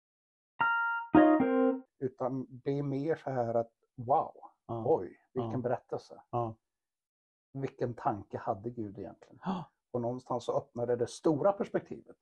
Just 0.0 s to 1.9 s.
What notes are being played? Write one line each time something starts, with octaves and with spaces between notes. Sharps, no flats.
A#5 F6
D#4 F4 C#5 D#5
C4 A#4 C5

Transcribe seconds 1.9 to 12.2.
Utan det är mer så här att wow, Ja. oj, vilken Ja. berättelse. Ja. Vilken tanke hade Gud egentligen? Ja. Och någonstans så öppnade det stora perspektivet.